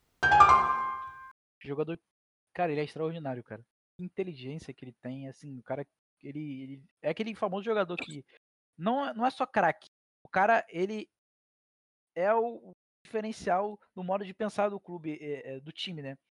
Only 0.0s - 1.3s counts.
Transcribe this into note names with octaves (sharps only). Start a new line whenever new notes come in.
G6
G#5
D6
C6